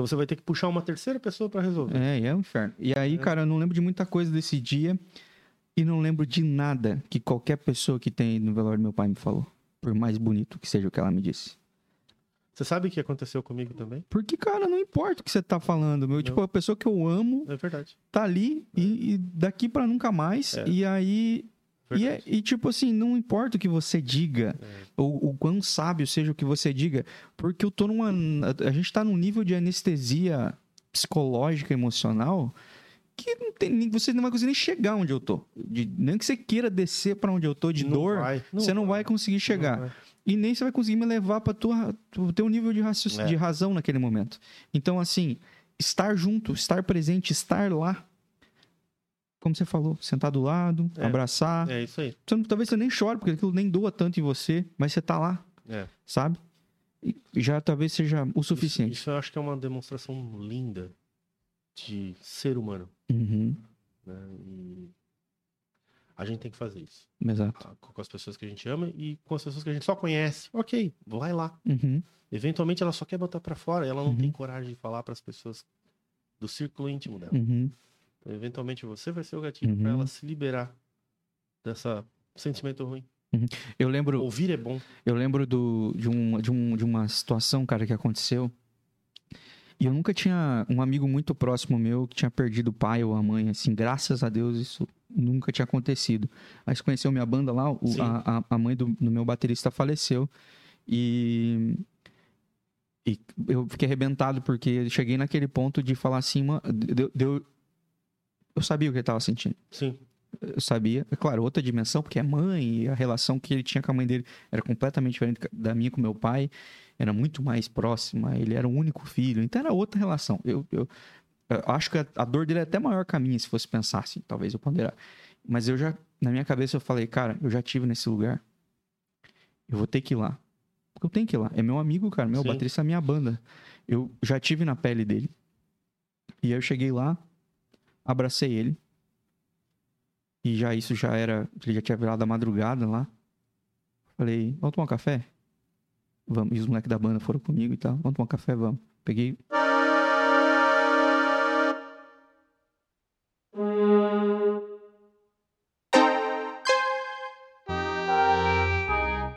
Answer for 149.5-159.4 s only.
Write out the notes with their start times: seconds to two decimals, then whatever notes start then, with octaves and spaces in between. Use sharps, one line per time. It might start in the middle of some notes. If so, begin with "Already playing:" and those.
149.52 C#4 D#4 A#4 D5
153.59 G#3
155.93 C4 D#4 A4 C5 G5 A#5
156.65 C5 G#5 C6 G6
157.69 F2 D#4 G4
158.08 C4 A4 A#4 G5
158.46 D7
158.88 C2 D#4 G#4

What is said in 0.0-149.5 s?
você vai ter que puxar uma terceira pessoa pra resolver. É, e é um inferno. E aí, cara, eu não lembro de muita coisa desse dia e não lembro de nada que qualquer pessoa que tem no velório do meu pai me falou. Por mais bonito que seja o que ela me disse. Você sabe o que aconteceu comigo também? Porque, cara, não importa o que você tá falando, meu. Tipo, a pessoa que eu amo É verdade. tá ali e, e daqui pra nunca mais. É. E aí. E, é- e, tipo assim, não importa o que você diga, É. ou o quão sábio seja o que você diga, porque eu tô numa. A gente tá num nível de anestesia psicológica, emocional, que não tem, você não vai conseguir nem chegar onde eu tô. De- nem que você queira descer pra onde eu tô de Não dor, vai, não você não vai. vai conseguir chegar. Vai. E nem você vai conseguir me levar para tua o teu nível de, raci- É. de razão naquele momento. Então, assim, estar junto, estar presente, estar lá. Como você falou, sentar do lado, É. abraçar. É isso aí. Você talvez você nem chore, porque aquilo nem doa tanto em você, mas você tá lá, É. sabe? E já talvez seja o suficiente. Isso, isso eu acho que é uma demonstração linda de ser humano. Uhum, Né? E a gente tem que fazer isso. exato. tá? Com as pessoas que a gente ama e com as pessoas que a gente só conhece. Ok, vai lá. Uhum, Eventualmente ela só quer botar pra fora, ela não Uhum. tem coragem de falar pras pessoas do círculo íntimo dela. uhum, Então, eventualmente você vai ser o gatilho Uhum. pra ela se liberar dessa sentimento ruim. Eu lembro, Ouvir é bom. eu lembro do, de, um, de, um, de uma situação, cara, que aconteceu. E eu nunca tinha um amigo muito próximo meu que tinha perdido o pai ou a mãe, assim, graças a Deus isso nunca tinha acontecido. Mas conheceu minha banda lá, o- a, a, mãe do, do meu baterista faleceu. E, e eu fiquei arrebentado porque cheguei naquele ponto de falar assim, "Mano, deu, deu- eu sabia o que ele tava sentindo Sim. eu sabia. É claro, outra dimensão, porque é mãe, e a relação que ele tinha com a mãe dele era completamente diferente da minha com meu pai. Era muito mais próxima, ele era o único filho, então era outra relação. Eu, eu, eu acho que a, a dor dele é até maior que a minha, se fosse pensar assim, talvez eu ponderar. Mas eu já, na minha cabeça, eu falei, cara, eu já tive nesse lugar, eu vou ter que ir lá. Porque eu tenho que ir lá. É meu amigo, cara, meu Sim. baterista é minha banda. Eu já tive na pele dele. E aí eu cheguei lá, abracei ele. E já isso já era. Ele já tinha virado a madrugada lá. Falei, vamos tomar um café? Vamos. E os moleques da banda foram comigo e tal. Vamos tomar café? Vamos. Peguei